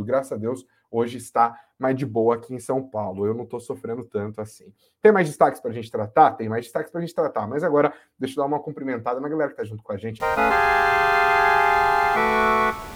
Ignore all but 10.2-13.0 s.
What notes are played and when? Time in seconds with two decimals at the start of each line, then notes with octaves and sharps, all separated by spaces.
10.22 A#4 C5 D#5 G5
10.37 A3 C#4 B4 F5 D#6
10.50 G4 G#4 F5 G#5 A5 C6
12.16 A3 F#4 B4 E5 C#6 D6